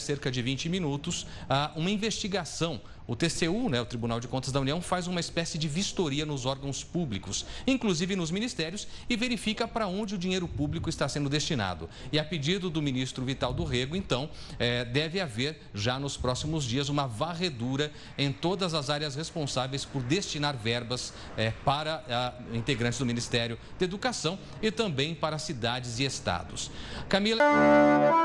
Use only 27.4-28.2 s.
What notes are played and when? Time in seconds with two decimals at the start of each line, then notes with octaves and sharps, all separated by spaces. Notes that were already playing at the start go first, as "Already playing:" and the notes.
Already playing: D4
27.50 D2 D3
28.00 D4
28.09 E4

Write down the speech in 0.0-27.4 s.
cerca de 20 minutos, ah, uma investigação o TCU, né, o Tribunal de Contas da União, faz uma espécie de vistoria nos órgãos públicos, inclusive nos ministérios, e verifica para onde o dinheiro público está sendo destinado. E a pedido do ministro Vital do Rego, então, é, deve haver já nos próximos dias uma varredura em todas as áreas responsáveis por destinar verbas é, para a, integrantes do Ministério da Educação e também para cidades e estados. Camila